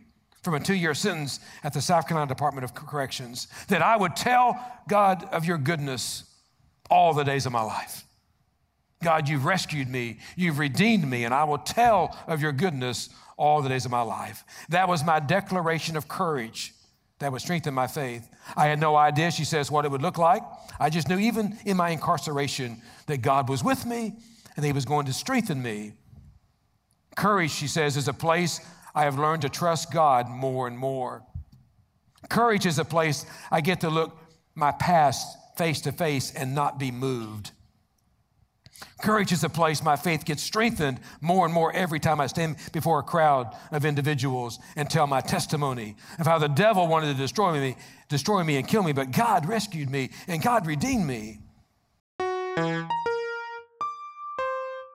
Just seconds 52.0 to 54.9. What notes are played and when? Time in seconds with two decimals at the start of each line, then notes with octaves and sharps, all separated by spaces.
52.20 F#4
52.57 E3
52.90 A#5
53.06 A#4
53.81 D6
54.39 C5